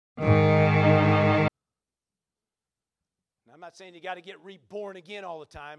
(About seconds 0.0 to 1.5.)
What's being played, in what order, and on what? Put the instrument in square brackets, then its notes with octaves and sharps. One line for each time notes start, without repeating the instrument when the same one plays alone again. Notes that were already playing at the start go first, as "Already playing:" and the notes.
[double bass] G#2 [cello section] D#3